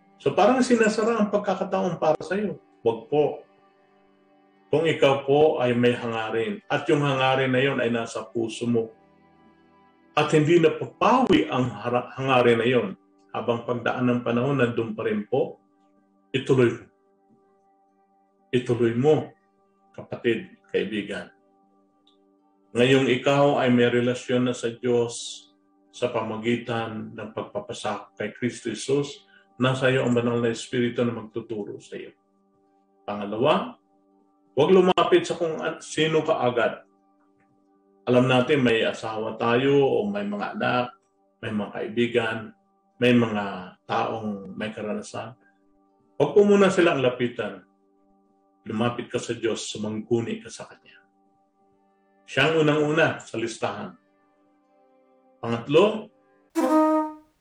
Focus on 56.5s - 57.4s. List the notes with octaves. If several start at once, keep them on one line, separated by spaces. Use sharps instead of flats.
E4
C4
D#4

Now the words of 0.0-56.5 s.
So parang sinasara ang pagkakataon para sa iyo. Huwag po. Kung ikaw po ay may hangarin at yung hangarin na yon ay nasa puso mo at hindi na papawi ang hangarin na yon habang pagdaan ng panahon nandun pa rin po, ituloy. Ituloy mo, kapatid, kaibigan. Ngayong ikaw ay may relasyon na sa Diyos sa pamagitan ng pagpapasak kay Kristo Jesus, nasa iyo ang banal na Espiritu na magtuturo sa iyo. Pangalawa, huwag lumapit sa kung sino ka agad. Alam natin may asawa tayo o may mga anak, may mga kaibigan, may mga taong may karanasan. Huwag po muna silang lapitan. Lumapit ka sa Diyos, sumangguni ka sa Kanya. Siya ang unang-una sa listahan. Pangatlo,